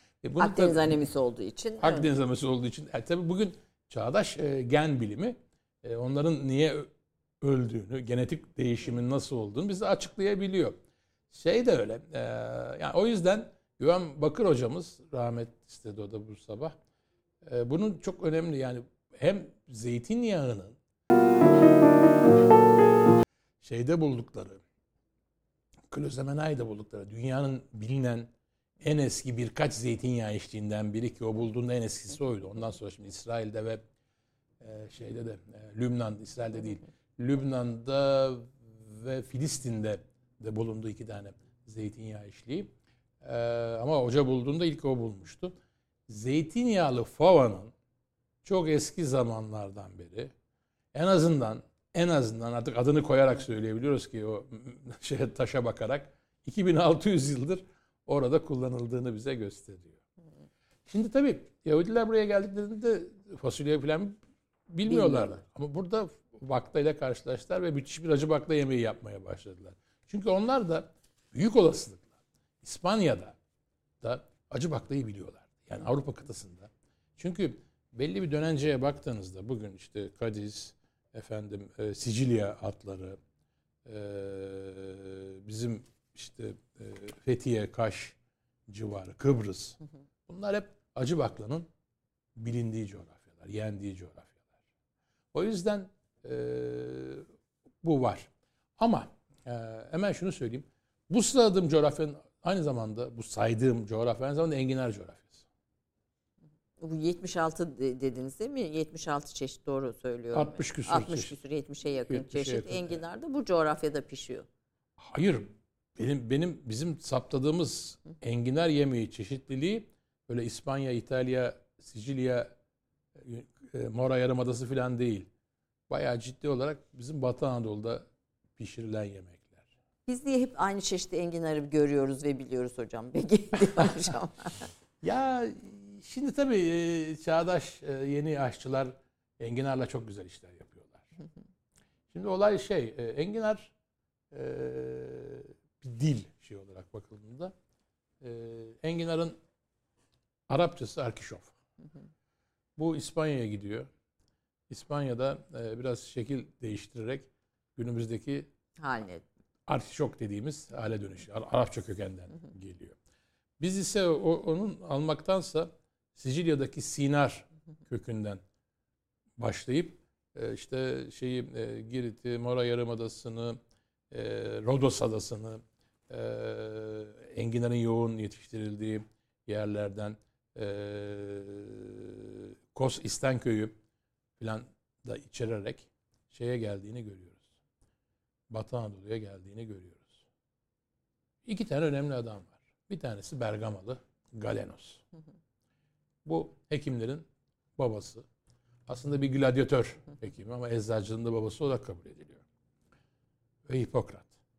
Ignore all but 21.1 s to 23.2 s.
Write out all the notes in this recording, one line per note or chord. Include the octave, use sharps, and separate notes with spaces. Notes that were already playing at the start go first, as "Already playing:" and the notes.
Already playing: B2 G3 A#3 F4 F#4
D3 F#3 A#3 E4
D#4
D4
D#4
A#2 F#3 A#3
A4
G#4
A#2 F3